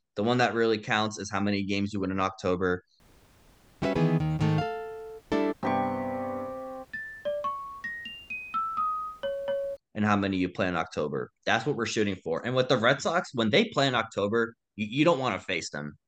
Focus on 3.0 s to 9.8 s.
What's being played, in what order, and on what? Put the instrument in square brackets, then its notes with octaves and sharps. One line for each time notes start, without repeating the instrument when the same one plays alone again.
[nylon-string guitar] G3 C#4 E4 F#4 B4 E5
D#3 E3 B3 G#4 B4
D#2 D#3
G#2 D#3 A3
A4 F5
G3 A3 D4 E4 A4
[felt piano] G2 B3 [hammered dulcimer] C3 G4 C#6
[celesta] A6
D5
C#6
A#6
F7
D#7
E6
D#6
C#5
C#5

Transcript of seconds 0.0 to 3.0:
The one that really counts is how many games you win in October